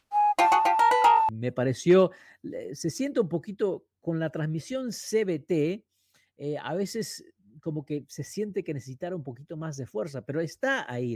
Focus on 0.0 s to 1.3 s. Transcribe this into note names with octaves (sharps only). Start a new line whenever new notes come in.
G#5
F4 G4 A5
F#4 G#4
F4 G4
A#4
B4
G#4 A#4